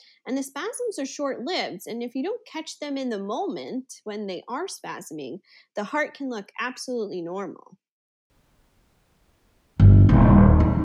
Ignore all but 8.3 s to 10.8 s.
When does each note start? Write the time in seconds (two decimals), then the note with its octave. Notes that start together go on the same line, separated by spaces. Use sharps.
9.80 G1
10.09 D#1
10.60 D#4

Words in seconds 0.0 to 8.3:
And the spasms are short lived. And if you don't catch them in the moment when they are spasming, the heart can look absolutely normal.